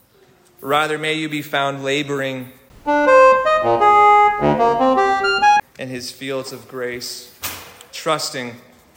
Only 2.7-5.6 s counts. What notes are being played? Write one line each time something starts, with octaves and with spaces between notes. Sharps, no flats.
D4
C5
D#5
A#2
G#4
D2
A#3
C4
G4
F6
G#5